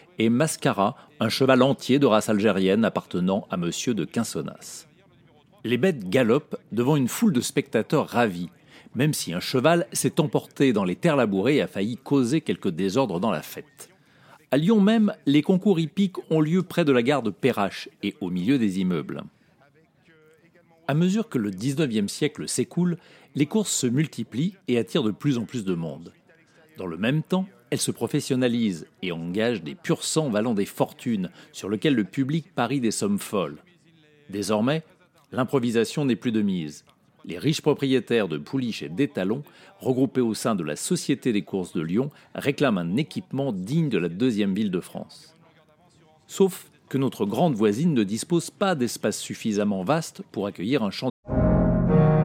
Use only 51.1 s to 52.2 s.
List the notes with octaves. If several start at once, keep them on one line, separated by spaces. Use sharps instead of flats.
F1 B1 C3 G#3
A#2 D#3 F#3